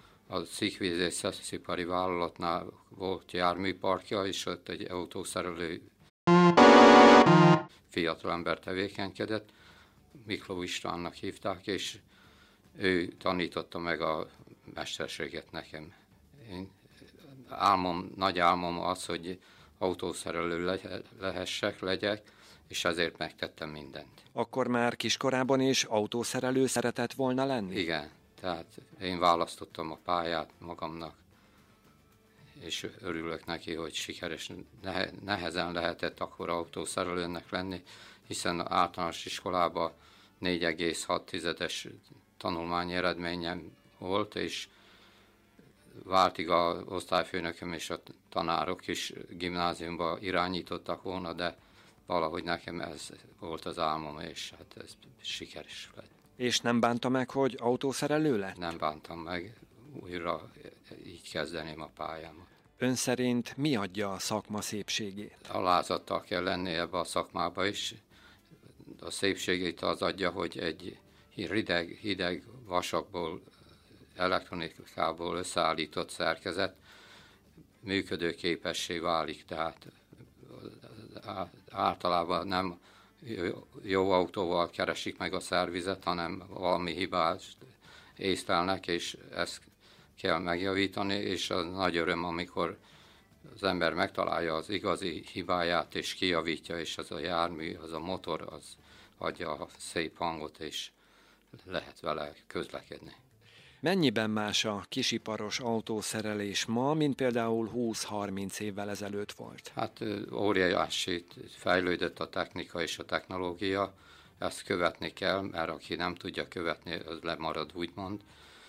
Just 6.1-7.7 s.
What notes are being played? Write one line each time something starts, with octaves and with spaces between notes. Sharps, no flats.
F3
A#3 B3 C#4 D4 F#4 G#4
D#3 F3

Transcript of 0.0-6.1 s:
a szikvízészipari vállalatnál volt járműparkja, és ott egy autószerelő